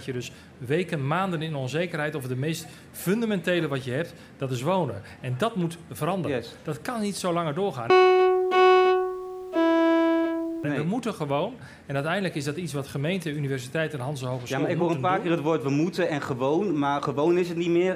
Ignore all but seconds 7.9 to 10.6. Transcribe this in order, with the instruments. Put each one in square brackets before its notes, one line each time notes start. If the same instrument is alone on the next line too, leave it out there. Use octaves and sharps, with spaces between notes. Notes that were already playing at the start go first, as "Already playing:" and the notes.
Already playing: [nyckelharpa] F#4
F#4
E4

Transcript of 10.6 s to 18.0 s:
En we moeten gewoon, en uiteindelijk is dat iets wat gemeente, universiteit en Hanse Hogeschool Ja, maar ik hoor een paar doen. keer het woord we moeten en gewoon, maar gewoon is het niet meer.